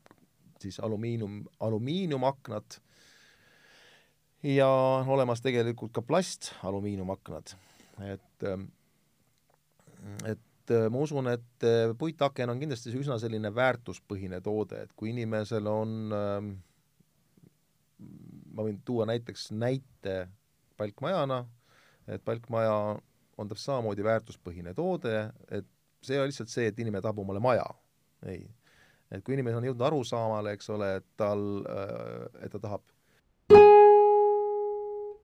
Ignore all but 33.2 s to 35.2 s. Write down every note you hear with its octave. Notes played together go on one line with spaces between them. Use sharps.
G#4 G#5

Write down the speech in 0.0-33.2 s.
siis alumiinium, alumiiniumaknad. Ja on olemas tegelikult ka plast alumiiniumaknad, et et ma usun, et puitaken on kindlasti üsna selline väärtuspõhine toode, et kui inimesel on, ma võin tuua näiteks näite palkmajana, et palkmaja on täpselt samamoodi väärtuspõhine toode, et see ei ole lihtsalt see, et inimene tahab omale maja, ei. et kui inimene on jõudnud arusaamale, eks ole, et tal, et ta tahab